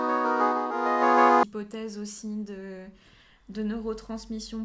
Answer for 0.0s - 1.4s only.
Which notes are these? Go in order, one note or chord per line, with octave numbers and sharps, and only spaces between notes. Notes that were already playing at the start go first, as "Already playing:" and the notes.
Already playing: B3 D#4 F#4
C#5
A#4
G#4
G#4
B3 F4 G#4 A#4
D#5
C#5
C#5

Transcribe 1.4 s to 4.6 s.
hypothèses aussi de, de neurotransmission